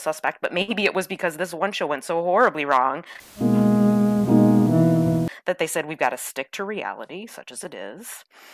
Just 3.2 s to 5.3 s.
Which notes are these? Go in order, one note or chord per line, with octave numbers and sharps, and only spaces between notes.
B2 G#3 A#3 D#4
B2 G#3 A#3 D#4
E3